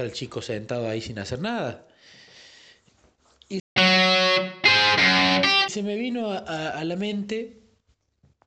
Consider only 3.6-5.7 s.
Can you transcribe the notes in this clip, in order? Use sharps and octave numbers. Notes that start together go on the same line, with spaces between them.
F#3
G#4 C5
F#2
G4